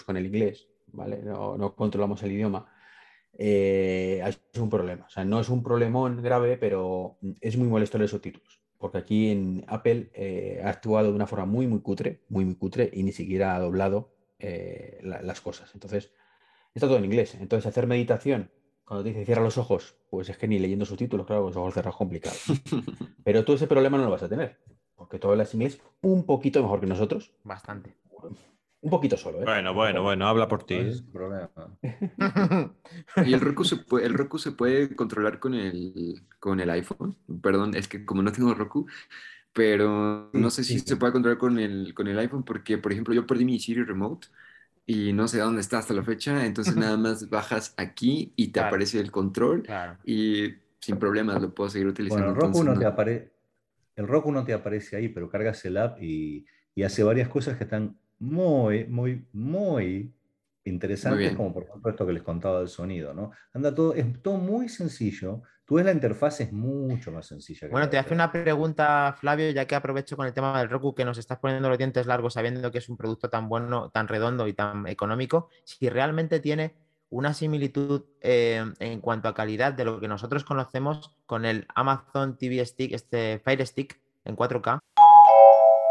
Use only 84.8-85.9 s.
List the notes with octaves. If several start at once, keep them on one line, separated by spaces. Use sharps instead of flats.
G#5 B5
C#5 E5 G5
E5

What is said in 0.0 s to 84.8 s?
con el inglés, ¿vale? No, no controlamos el idioma, eh, es un problema. O sea, no es un problemón grave, pero es muy molesto leer subtítulos. Porque aquí en Apple eh, ha actuado de una forma muy, muy cutre, muy, muy cutre, y ni siquiera ha doblado eh, la- las cosas. Entonces, está todo en inglés. Entonces, hacer meditación, cuando te dice cierra los ojos, pues es que ni leyendo subtítulos, claro, con los ojos cerrados es complicado. Pero tú ese problema no lo vas a tener, porque tú hablas inglés un poquito mejor que nosotros. Bastante. Un poquito solo, ¿eh? Bueno, bueno, bueno, habla por ti. No es problema. Y el Roku se puede, el Roku se puede controlar con el, con el iPhone. Perdón, es que como no tengo Roku, pero no sé si sí. se puede controlar con el, con el iPhone porque, por ejemplo, yo perdí mi Siri Remote y no sé dónde está hasta la fecha, entonces nada más bajas aquí y te Claro. aparece el control Claro. y sin problemas lo puedo seguir utilizando. Bueno, el Roku, entonces no te no. apare- el Roku no te aparece ahí, pero cargas el app y, y hace varias cosas que están muy, muy, muy interesantes, como por ejemplo esto que les contaba del sonido, ¿no? Anda todo, es todo muy sencillo. Tú ves la interfaz, es mucho más sencilla. Bueno, te hace una pregunta, Flavio, ya que aprovecho con el tema del Roku, que nos estás poniendo los dientes largos sabiendo que es un producto tan bueno, tan redondo y tan económico, si realmente tiene una similitud eh, en cuanto a calidad de lo que nosotros conocemos con el Amazon TV Stick, este Fire Stick en 4K.